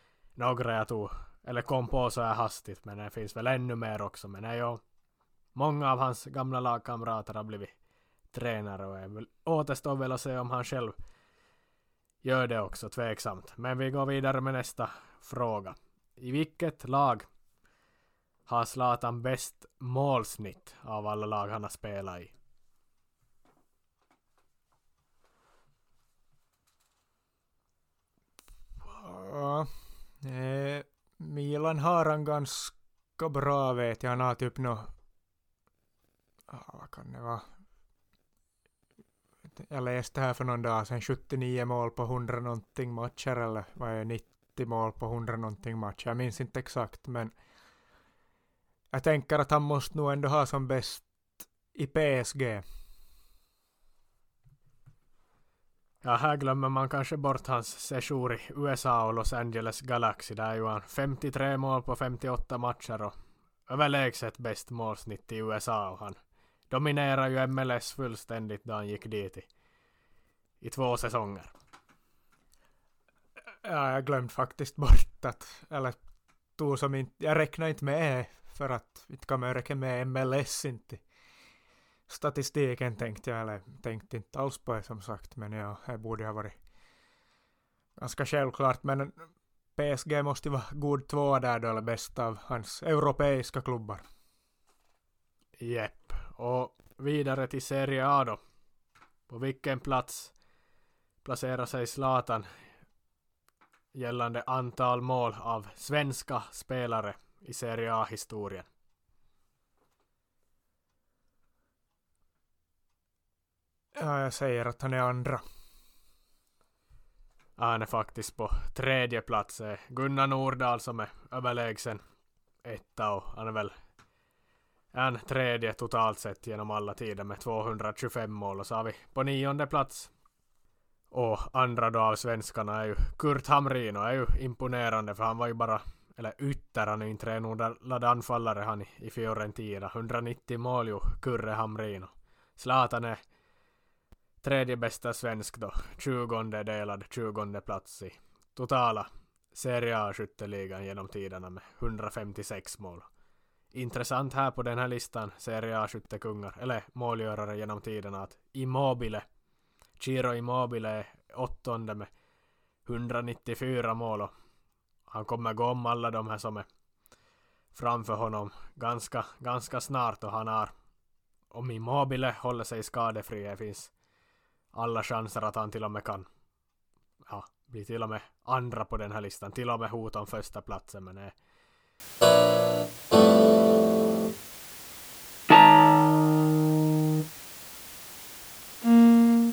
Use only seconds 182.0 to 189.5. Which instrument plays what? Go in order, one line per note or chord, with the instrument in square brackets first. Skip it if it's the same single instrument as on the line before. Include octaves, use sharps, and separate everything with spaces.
[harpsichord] A#1 D4 E4 B4 C#5 A#5
F2 A2 G3 A3 B3
[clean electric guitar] D#3 A5 A#5
[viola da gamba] A#3